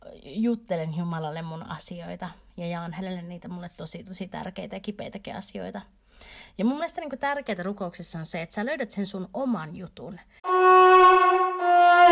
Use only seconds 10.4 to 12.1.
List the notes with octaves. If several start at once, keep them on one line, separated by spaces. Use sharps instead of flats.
F#4
F4